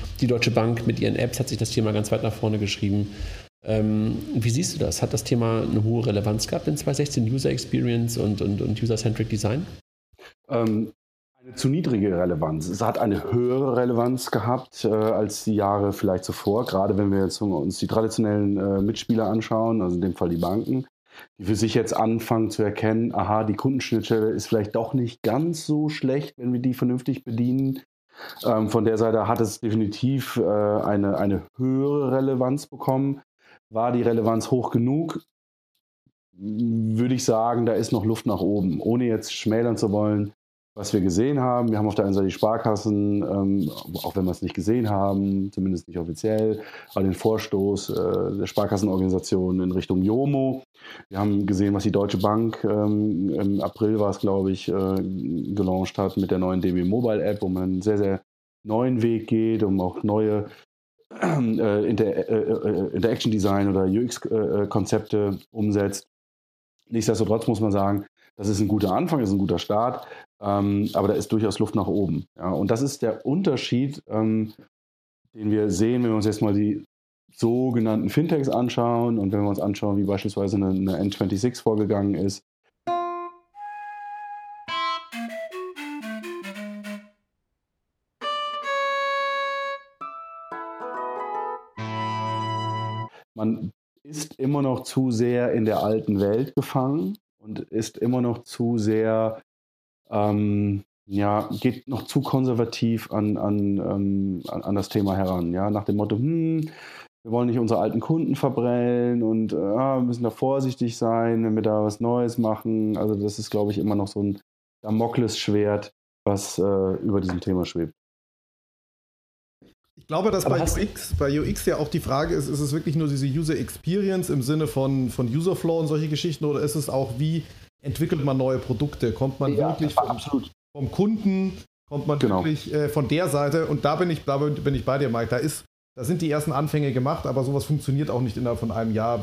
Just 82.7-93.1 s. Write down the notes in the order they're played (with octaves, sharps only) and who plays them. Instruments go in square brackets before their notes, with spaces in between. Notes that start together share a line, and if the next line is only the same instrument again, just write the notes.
[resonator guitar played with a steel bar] F4
[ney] G#5
[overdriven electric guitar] E4 [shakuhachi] C6
[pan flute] A#3
E5
F#4
D4
A3
F4
G3
G#3
G#3
[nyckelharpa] D5
C#5
[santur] E5 D6 E6
E4 A4 E5 F#5
A3 B3 B4
F#4 D#5
G#4 D#5 B5
A4
[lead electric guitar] A2 [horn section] F#3 E4 B5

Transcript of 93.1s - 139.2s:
Man ist immer noch zu sehr in der alten Welt gefangen und ist immer noch zu sehr ähm, ja, geht noch zu konservativ an, an, ähm, an, das Thema heran. Ja? Nach dem Motto, hm, wir wollen nicht unsere alten Kunden verbrellen und äh, müssen da vorsichtig sein, wenn wir da was Neues machen. Also das ist, glaube ich, immer noch so ein Damoklesschwert, was äh, über diesem Thema schwebt. Ich glaube, dass bei UX, bei UX ja auch die Frage ist, ist es wirklich nur diese User Experience im Sinne von, von User Flow und solche Geschichten oder ist es auch, wie entwickelt man neue Produkte? Kommt man ja, wirklich vom, vom, Kunden, kommt man genau. wirklich äh, von der Seite und da bin ich, da bin ich bei dir, Mike, da ist da sind die ersten Anfänge gemacht, aber sowas funktioniert auch nicht innerhalb von einem Jahr,